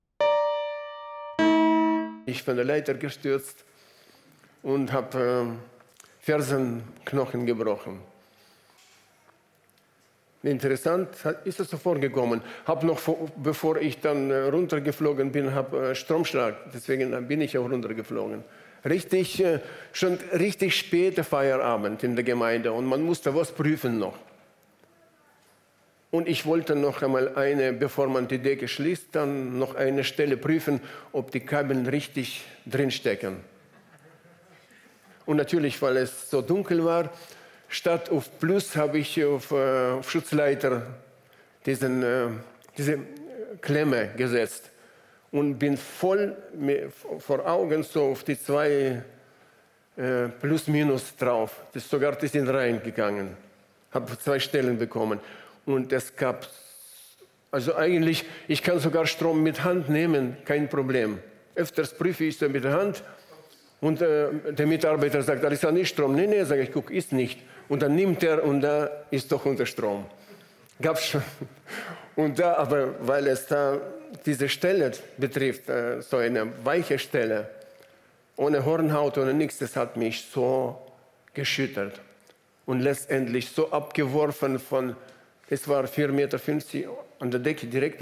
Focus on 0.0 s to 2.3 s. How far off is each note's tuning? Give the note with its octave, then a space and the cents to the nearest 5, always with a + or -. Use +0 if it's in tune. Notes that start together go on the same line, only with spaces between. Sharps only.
D5 +0 A#5 +0
A3 +0 E4 -45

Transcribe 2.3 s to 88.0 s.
ich von der Leiter gestürzt und habe äh, Fersenknochen gebrochen. Interessant ist es so vorgekommen. Habe noch, bevor ich dann äh, runtergeflogen bin, habe äh, Stromschlag. Deswegen bin ich auch runtergeflogen richtig, äh, schon richtig später Feierabend in der Gemeinde und man musste was prüfen noch. Und ich wollte noch einmal eine, bevor man die Decke schließt, dann noch eine Stelle prüfen, ob die Kabel richtig drinstecken. Und natürlich, weil es so dunkel war, statt auf Plus habe ich auf, äh, auf Schutzleiter diesen, äh, diese Klemme gesetzt und bin voll vor Augen so auf die zwei äh, plus minus drauf. Das sogar die sind reingegangen. Habe zwei Stellen bekommen und es gab also eigentlich ich kann sogar Strom mit Hand nehmen, kein Problem. Öfters prüfe ich so mit der Hand und äh, der Mitarbeiter sagt, da ist ja nicht Strom. Nee, nee, sage ich, guck, ist nicht. Und dann nimmt er und da ist doch unter Strom. Gab's schon. Und da, aber weil es da diese Stelle betrifft, äh, so eine weiche Stelle, ohne Hornhaut oder nichts, das hat mich so geschüttert und letztendlich so abgeworfen von, es war 4,50 Meter an der Decke, direkt